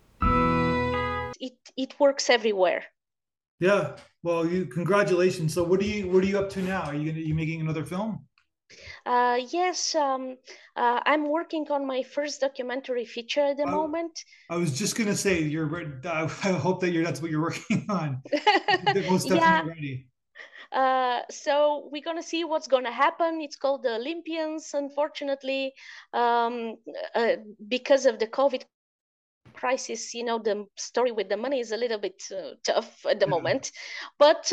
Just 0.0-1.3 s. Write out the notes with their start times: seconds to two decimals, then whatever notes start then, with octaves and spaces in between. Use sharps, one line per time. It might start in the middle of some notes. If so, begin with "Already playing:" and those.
0.22 E2 B2 E3 B3 B4 E6
0.94 G#4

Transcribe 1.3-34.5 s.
it it works everywhere. Yeah. Well, you congratulations. So what are you what are you up to now? Are you gonna, are you making another film? Uh, yes, um, uh, I'm working on my first documentary feature at the moment. I was just gonna say you're. I hope that you're. That's what you're working on. Yeah. ready. Uh, so we're gonna see what's gonna happen. It's called the Olympians. Unfortunately, um, uh, because of the COVID crisis you know the story with the money is a little bit uh, tough at the yeah. moment but